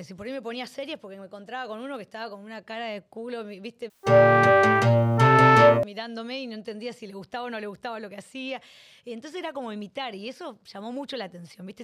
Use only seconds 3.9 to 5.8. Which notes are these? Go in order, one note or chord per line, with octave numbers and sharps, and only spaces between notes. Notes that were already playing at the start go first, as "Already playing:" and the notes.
A#2 D3 G4
G2
A2
A#2
C3 A4
C3
A#2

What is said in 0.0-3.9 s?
Si por ahí me ponía series porque me encontraba con uno que estaba con una cara de culo, ¿viste?